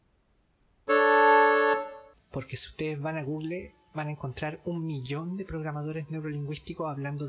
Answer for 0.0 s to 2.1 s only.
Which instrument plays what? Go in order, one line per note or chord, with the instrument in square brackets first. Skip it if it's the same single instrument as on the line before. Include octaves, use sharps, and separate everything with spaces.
[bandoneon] D4 A4 C#5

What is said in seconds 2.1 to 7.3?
porque si ustedes van a Google van a encontrar un millón de programadores neurolingüísticos hablando